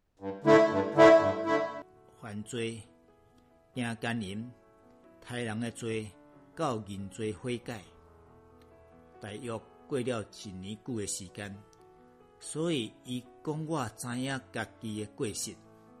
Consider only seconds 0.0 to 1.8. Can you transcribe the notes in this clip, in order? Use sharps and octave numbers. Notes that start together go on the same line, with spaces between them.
G2
D3 A3 E4
G2
D3 A3 E4
G2
D3 A3 E4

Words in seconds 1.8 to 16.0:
犯罪、惊奸淫、杀人的罪，到认罪悔改，大约过了一年久的时间，所以伊讲我知影家己的过失，